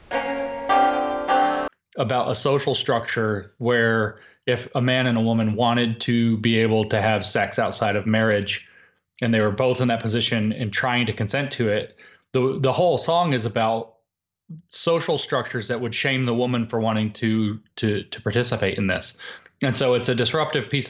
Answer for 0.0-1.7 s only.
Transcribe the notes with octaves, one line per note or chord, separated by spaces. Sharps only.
F#3 A#3 C#4
D3 F3 A3 C4 G4
D3 F#3 A3 C4 G4